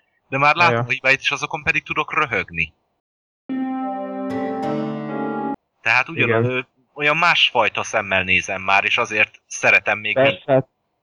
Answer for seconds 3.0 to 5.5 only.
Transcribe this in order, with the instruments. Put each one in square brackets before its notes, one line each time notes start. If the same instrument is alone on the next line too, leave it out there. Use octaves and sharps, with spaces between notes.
[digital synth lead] C4
[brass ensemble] G3 D5
[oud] A3 C#4
D3 A3 D#4
[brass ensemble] A#3 E4 G4 [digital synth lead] C#4